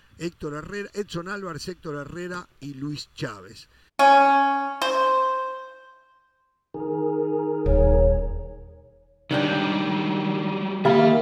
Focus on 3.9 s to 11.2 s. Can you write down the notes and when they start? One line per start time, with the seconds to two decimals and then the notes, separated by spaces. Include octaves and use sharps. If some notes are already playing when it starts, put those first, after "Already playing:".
3.99 C#4
4.82 C5
6.74 D#3 G#4 A#4
7.66 D#1 C#5
9.31 D#3 F#3 G3 D4 G4
10.85 D#3 A#3 G4 A4 E5 F5 B5